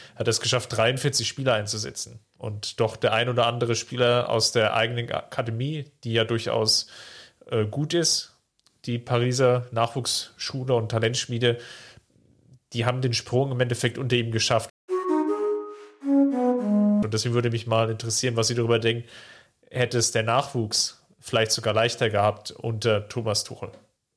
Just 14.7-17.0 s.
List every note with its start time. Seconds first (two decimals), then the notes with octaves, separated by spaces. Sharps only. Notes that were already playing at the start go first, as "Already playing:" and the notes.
14.90 F#4
15.09 D#4
15.28 G#4
16.03 C#4
16.31 B3
16.59 G#3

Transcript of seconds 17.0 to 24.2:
Und deswegen würde mich mal interessieren, was Sie darüber denken. Hätte es der Nachwuchs vielleicht sogar leichter gehabt unter Thomas Tuchel?